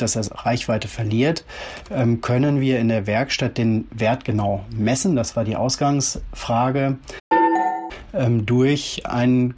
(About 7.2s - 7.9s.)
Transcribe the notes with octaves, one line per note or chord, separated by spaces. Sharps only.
E4 B4 A5
F#5